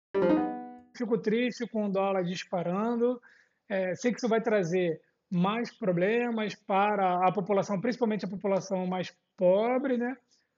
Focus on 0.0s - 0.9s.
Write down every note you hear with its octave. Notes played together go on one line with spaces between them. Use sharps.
G3
F3
D#4
B3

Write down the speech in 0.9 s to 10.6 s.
fico triste com o dólar disparando. É, sei que isso vai trazer mais problemas para a população, principalmente a população mais pobre, né?